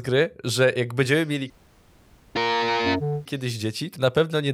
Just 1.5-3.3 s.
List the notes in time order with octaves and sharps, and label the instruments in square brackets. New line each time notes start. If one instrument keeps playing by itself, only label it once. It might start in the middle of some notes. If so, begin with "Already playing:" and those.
[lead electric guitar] F4 A#4
[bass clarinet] F#2
D3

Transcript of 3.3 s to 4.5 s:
kiedyś dzieci, to na pewno nie